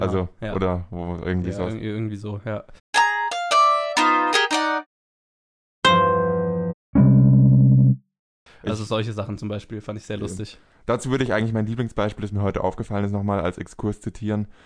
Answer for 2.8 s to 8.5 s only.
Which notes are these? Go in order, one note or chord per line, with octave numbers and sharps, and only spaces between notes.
G#4 A5 A#5
F5
D5 E5
B3 D#4 F4 C5
G4 G#4 A#4
D#4 D5 F#5
E2 G2 F3 C5
C3 G3 G#3 C#4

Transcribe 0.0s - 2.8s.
also, ja. oder irgendwie ja, so. irgendwie, irgendwie so, ja.